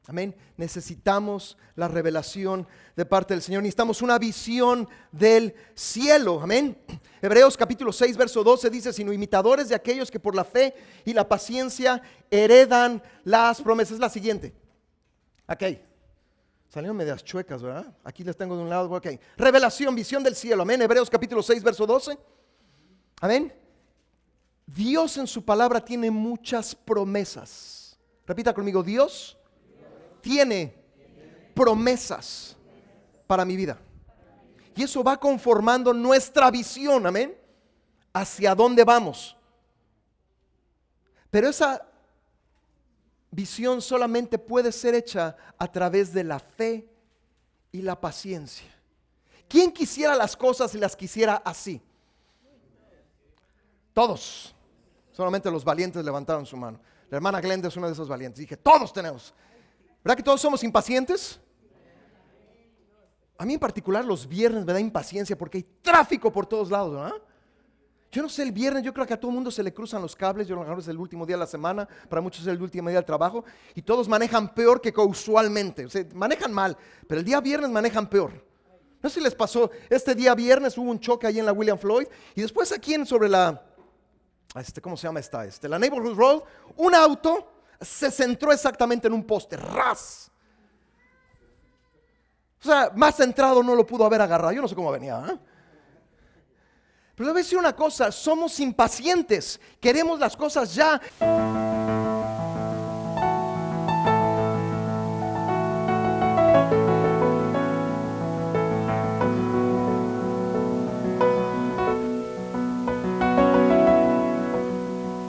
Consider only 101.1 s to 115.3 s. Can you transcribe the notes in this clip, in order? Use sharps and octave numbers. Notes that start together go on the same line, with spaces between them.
A2 E4 E5
A2
A2
A2
A2
A2
A2
E3
A2
A2
A2
E3
A5
E3 F#4 F#5
E3
E3
E3
E3 A5
A2 A4 A5
E3
A2
E3
A2
A2
E3
E3 F#5
E3 A5
F#4 F#5
E3
E3
A2 F#4 F#5
E3 F#4 F#5
A2 F#4 F#5
A2 E4 E5
E5
E3 C#4 C#5
A2 A4
E3 F#4
A2 A4
A2 B3 B4
A2
A2 C#4 C#5
E3
A2
A2
E3
E3
E3 A4
A2
A2
A2
F#3 B3 B4
F#3
B2 F#4
F#3
F#4
F#3 A4
F#3
F#3
F#3
B2 A4
B2
B2
F#3
B2 B3 B4
F#3
B2
B2
F#4
B2 A4
B2
B2
F#3
B2 B3 B4
B2
B2 B3 B4
F#3
B2 F#4 F#5
F#3 C#4 C#5
F#3 B3 B4
B2 E4 E5
F#3 E4 E5
B2
B2
F#3
F#3 B3 B4
F#3
F#3
F#3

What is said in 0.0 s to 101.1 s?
Amén. Necesitamos la revelación de parte del Señor. Necesitamos una visión del cielo. Amén. Hebreos capítulo 6, verso 12 dice, sino imitadores de aquellos que por la fe y la paciencia heredan las promesas. Es la siguiente. Ok. Salieron medias chuecas, ¿verdad? Aquí les tengo de un lado. Ok. Revelación, visión del cielo. Amén. Hebreos capítulo 6, verso 12. Amén. Dios en su palabra tiene muchas promesas. Repita conmigo, Dios tiene promesas para mi vida. Y eso va conformando nuestra visión, amén, hacia dónde vamos. Pero esa visión solamente puede ser hecha a través de la fe y la paciencia. ¿Quién quisiera las cosas y las quisiera así? Todos. Solamente los valientes levantaron su mano. La hermana Glenda es una de esos valientes. Dije, todos tenemos. ¿Verdad que todos somos impacientes? A mí en particular los viernes me da impaciencia porque hay tráfico por todos lados, ¿verdad? Yo no sé, el viernes yo creo que a todo el mundo se le cruzan los cables, yo lo es el último día de la semana, para muchos es el último día del trabajo, y todos manejan peor que usualmente, o sea, manejan mal, pero el día viernes manejan peor. No sé si les pasó, este día viernes hubo un choque ahí en la William Floyd, y después aquí en sobre la, este, ¿cómo se llama esta? Este, la Neighborhood Road, un auto se centró exactamente en un poste, ras. O sea, más centrado no lo pudo haber agarrado. Yo no sé cómo venía. ¿eh? Pero le voy a decir una cosa, somos impacientes, queremos las cosas ya.